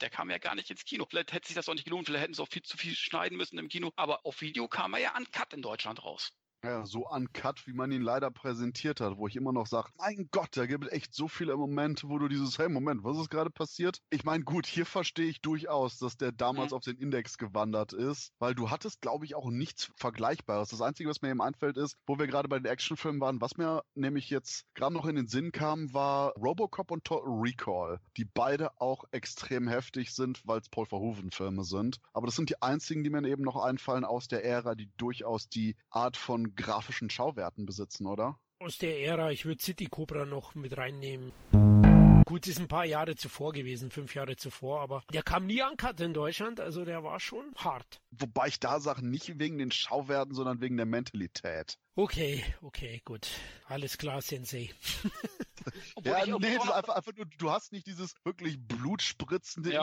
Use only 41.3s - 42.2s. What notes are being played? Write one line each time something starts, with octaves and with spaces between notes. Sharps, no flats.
G#2
G#1